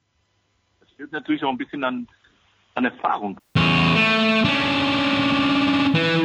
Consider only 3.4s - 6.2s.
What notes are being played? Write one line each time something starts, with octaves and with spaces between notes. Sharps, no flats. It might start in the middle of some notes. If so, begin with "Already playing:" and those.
E2 C#4
A3
C#4 D4
E3